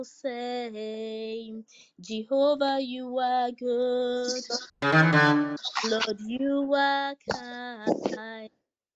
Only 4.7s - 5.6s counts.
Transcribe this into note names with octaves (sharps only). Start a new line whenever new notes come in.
C#3
D#3
E3
D3